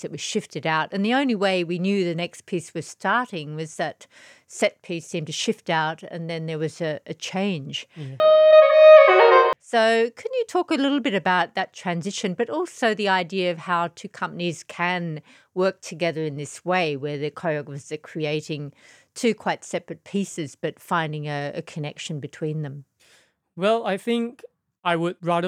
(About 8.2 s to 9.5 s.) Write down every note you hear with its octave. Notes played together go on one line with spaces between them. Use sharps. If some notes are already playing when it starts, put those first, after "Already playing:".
Already playing: D#5
D#5
C#5
D#5
C#5
F#4
A#4
C5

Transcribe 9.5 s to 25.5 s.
So, can you talk a little bit about that transition, but also the idea of how two companies can work together in this way, where the choreographers are creating two quite separate pieces, but finding a, a connection between them? Well, I think I would rather